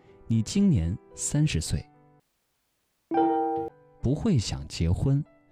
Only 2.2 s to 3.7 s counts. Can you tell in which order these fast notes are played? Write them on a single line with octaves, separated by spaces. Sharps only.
E4 G5 A#4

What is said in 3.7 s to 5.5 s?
不会想结婚，